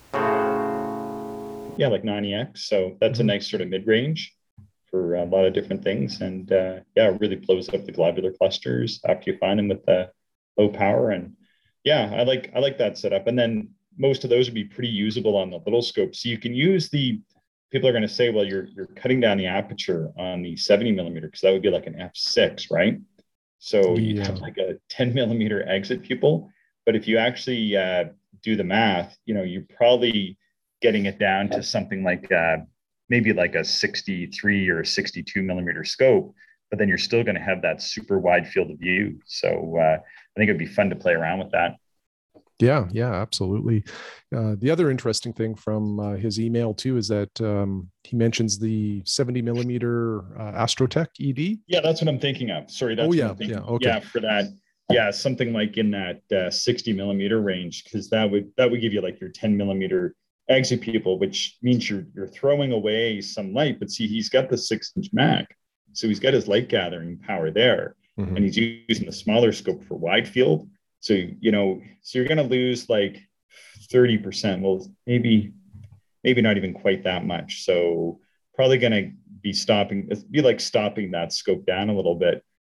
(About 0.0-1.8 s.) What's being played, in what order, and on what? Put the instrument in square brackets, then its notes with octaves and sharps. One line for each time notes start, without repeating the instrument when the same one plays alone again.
[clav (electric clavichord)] A2 C#3 F#4 C5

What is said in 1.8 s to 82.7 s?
Yeah, like 90x. So that's mm-hmm. a nice sort of mid range for a lot of different things. And uh, yeah, it really blows up the globular clusters after you find them with the low power. And yeah, I like I like that setup. And then most of those would be pretty usable on the little scope. So you can use the people are going to say, well, you're you're cutting down the aperture on the 70 millimeter because that would be like an f6, right? So yeah. you have like a 10 millimeter exit pupil. But if you actually uh, do the math, you know, you're probably getting it down to something like uh, maybe like a 63 or a 62 millimeter scope, but then you're still going to have that super wide field of view. So uh, I think it'd be fun to play around with that. Yeah, yeah, absolutely. Uh, the other interesting thing from uh, his email too is that um, he mentions the 70 millimeter uh, Astrotech ED. Yeah, that's what I'm thinking of. Sorry, that's oh yeah, yeah, okay. Yeah, for that yeah something like in that uh, 60 millimeter range because that would that would give you like your 10 millimeter exit pupil which means you're you're throwing away some light but see he's got the six inch mac so he's got his light gathering power there mm-hmm. and he's using the smaller scope for wide field so you know so you're going to lose like 30% well maybe maybe not even quite that much so probably going to be stopping be like stopping that scope down a little bit